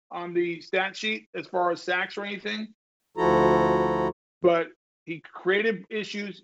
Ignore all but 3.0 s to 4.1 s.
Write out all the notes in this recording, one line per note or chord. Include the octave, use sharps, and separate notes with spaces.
D2 F3 E4 F#4 A4 A#5